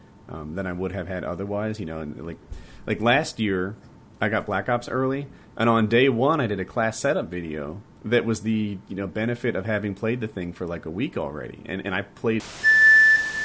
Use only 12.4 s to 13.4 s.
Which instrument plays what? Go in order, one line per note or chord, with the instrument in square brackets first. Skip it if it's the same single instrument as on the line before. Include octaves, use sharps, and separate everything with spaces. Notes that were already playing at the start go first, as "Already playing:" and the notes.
[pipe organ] A6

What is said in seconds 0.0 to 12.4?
um, than I would have had otherwise. You know, and like like last year I got Black Ops early, and on day one I did a class setup video that was the you know benefit of having played the thing for like a week already, and and I played